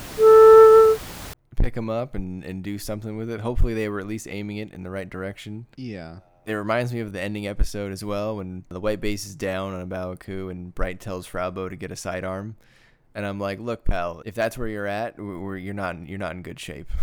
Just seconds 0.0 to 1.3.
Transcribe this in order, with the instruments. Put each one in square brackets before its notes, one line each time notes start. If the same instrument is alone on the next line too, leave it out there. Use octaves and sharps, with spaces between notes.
[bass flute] A4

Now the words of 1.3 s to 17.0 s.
pick them up and, and do something with it. Hopefully, they were at least aiming it in the right direction. Yeah, It reminds me of the ending episode as well when the white base is down on a Abawaku and Bright tells Frau Bo to get a sidearm. And I'm like, look, pal, if that's where you're at, we- we're, you're not you're not in good shape.